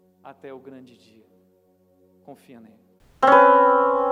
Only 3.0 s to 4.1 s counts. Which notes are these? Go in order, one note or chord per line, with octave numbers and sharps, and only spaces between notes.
C4 C#4 B4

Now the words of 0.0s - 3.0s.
até o grande dia. Confia nele.